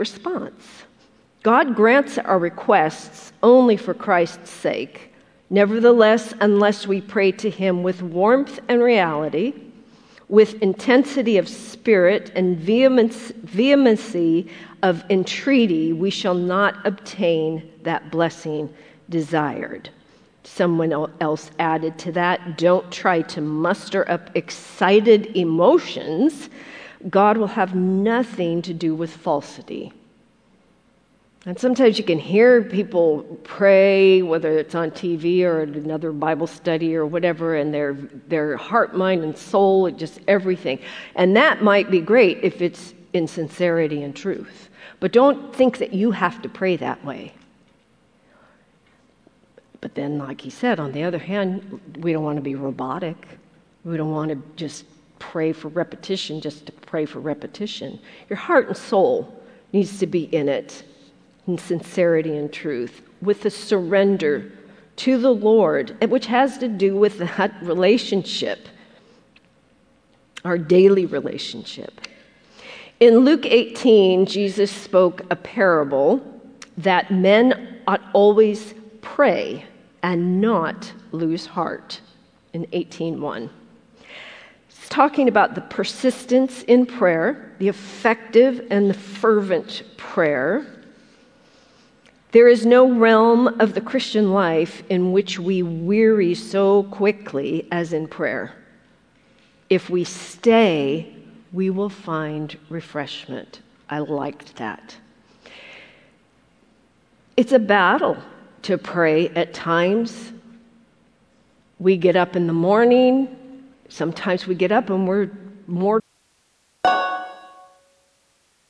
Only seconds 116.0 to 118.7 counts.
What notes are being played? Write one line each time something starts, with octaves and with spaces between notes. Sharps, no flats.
C#5 F#5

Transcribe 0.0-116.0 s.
response. God grants our requests only for Christ's sake. Nevertheless, unless we pray to Him with warmth and reality, with intensity of spirit and vehemency of entreaty, we shall not obtain that blessing desired. Someone else added to that don't try to muster up excited emotions. God will have nothing to do with falsity. And sometimes you can hear people pray, whether it's on TV or another Bible study or whatever, and their, their heart, mind, and soul, just everything. And that might be great if it's in sincerity and truth. But don't think that you have to pray that way. But then, like he said, on the other hand, we don't want to be robotic. We don't want to just pray for repetition just to pray for repetition. Your heart and soul needs to be in it in sincerity and truth, with a surrender to the Lord, which has to do with that relationship, our daily relationship. In Luke 18, Jesus spoke a parable that men ought always pray and not lose heart in 18:1. It's talking about the persistence in prayer, the effective and the fervent prayer there is no realm of the Christian life in which we weary so quickly as in prayer. If we stay, we will find refreshment. I liked that. It's a battle to pray at times. We get up in the morning. Sometimes we get up and we're more